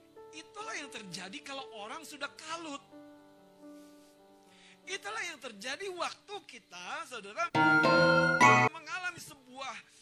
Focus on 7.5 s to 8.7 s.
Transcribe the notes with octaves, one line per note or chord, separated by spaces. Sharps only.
D#3 F6
E2 C5
B2 A4 B5 C#6 D#6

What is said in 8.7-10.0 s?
mengalami sebuah